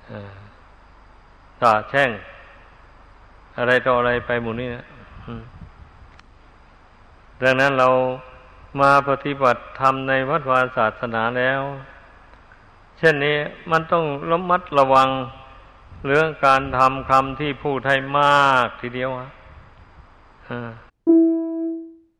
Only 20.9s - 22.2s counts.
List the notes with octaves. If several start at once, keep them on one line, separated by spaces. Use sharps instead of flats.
E4